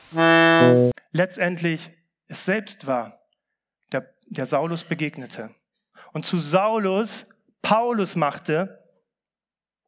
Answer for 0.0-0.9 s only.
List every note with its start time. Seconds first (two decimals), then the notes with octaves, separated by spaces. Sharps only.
0.14 E3
0.60 B2